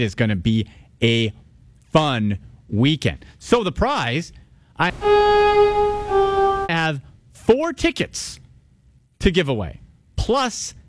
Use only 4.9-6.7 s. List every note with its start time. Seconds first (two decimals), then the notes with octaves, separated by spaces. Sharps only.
5.03 G#4
6.09 G4